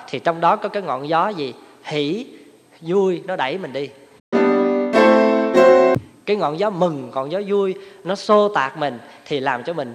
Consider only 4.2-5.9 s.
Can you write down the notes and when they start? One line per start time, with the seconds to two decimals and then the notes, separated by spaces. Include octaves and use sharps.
4.32 G3 B3 D4
4.93 A3 C4 E4 A4 C5
5.54 F#3 C4 F#4 C5 E5